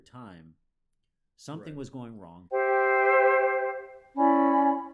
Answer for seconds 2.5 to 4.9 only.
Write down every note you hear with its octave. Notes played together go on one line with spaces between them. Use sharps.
G4 C5 E5 G5
C#4 E4 D5 B5